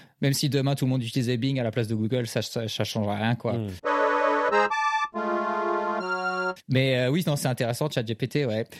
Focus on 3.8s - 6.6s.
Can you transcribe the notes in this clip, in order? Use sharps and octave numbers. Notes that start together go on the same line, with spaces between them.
D4 A4 B4 C#5 D#5
G#3 G#4 C5 A#5 E6
A5 D6
G#3 A3 F4
F#3 F6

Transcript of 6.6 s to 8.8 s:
Mais euh, oui, non, c'est intéressant ChatGPT, ouais.